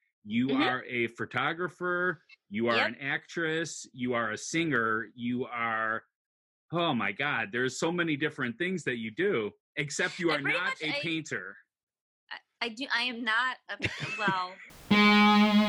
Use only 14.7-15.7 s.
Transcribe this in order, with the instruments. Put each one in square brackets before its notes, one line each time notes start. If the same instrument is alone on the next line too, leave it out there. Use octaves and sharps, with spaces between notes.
[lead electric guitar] G#3